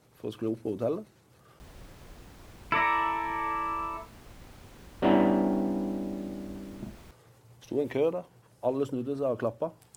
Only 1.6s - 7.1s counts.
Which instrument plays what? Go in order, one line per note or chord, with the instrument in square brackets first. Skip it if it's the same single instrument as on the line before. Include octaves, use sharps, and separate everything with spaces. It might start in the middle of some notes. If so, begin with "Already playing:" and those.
[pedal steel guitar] E4 A4 D5 A#5
[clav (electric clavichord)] G3 B3 C#4 D4 E4 A#5